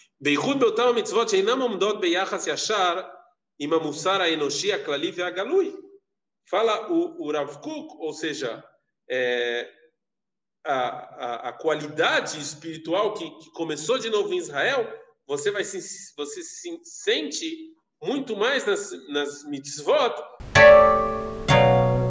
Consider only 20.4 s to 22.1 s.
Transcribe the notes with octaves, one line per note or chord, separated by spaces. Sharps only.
A3 G4 C#5 D5 E5
B2 F#3 F5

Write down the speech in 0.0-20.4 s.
Beichut beotam mitzvot sheinam omdot beyachas yashar im amusar haenoshi aklali ve'agalui. Fala o, o Rav Kuk, ou seja, é, a, a, a, qualidade espiritual que, que, começou de novo em Israel, você vai se, você se sente muito mais nas, nas mitzvot